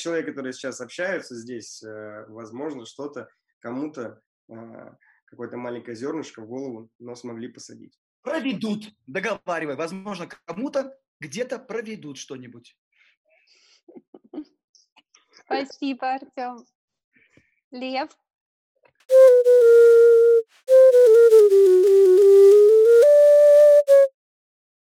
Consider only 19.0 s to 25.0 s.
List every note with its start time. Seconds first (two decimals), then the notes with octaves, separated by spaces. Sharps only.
19.11 C5
19.28 B4
19.45 B4
19.61 A#4
20.69 C5
20.92 B4
21.07 A4
21.15 A#4
21.30 A4
21.40 G#4
21.50 G4
21.66 F#4
21.84 G#4
21.87 G4
22.06 F#4
22.18 G#4
22.22 G4
22.52 G#4
22.69 A4
22.85 A#4
23.03 D5
23.88 C#5